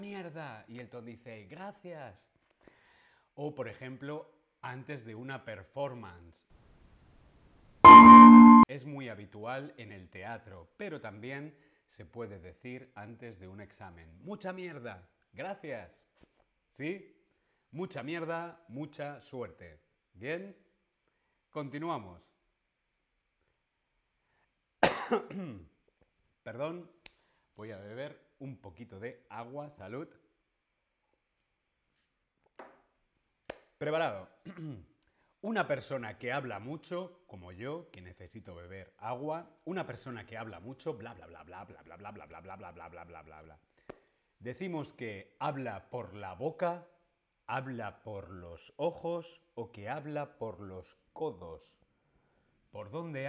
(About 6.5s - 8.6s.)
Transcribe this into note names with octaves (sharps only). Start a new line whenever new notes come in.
A#3 D4 A5 C6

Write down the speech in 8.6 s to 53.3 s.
Es muy habitual en el teatro, pero también se puede decir antes de un examen. Mucha mierda. Gracias. ¿Sí? Mucha mierda, mucha suerte. ¿Bien? Continuamos. Perdón, voy a beber un poquito de agua, salud. Preparado. Una persona que habla mucho, como yo, que necesito beber agua, una persona que habla mucho, bla bla bla bla bla bla bla bla bla bla bla bla bla bla bla. Decimos que habla por la boca, habla por los ojos o que habla por los codos. ¿Por dónde